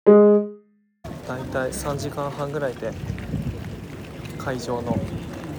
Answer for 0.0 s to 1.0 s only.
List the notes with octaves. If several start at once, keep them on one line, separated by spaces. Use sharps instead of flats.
G#3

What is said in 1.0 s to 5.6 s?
だいたい3時間半ぐらいで 会場の